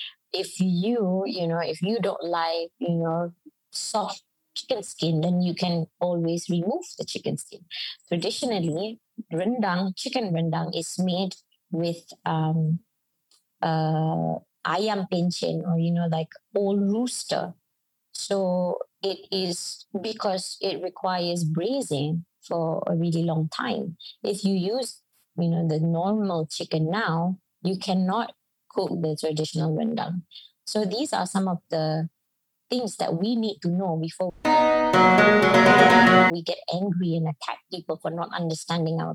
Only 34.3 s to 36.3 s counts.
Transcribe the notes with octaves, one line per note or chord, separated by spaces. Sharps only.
B3 D#4
F#3 A#3
G#3
F#3
F#3 A#3
G#3 B3
F#3 A#3
F#3 A#3
F#3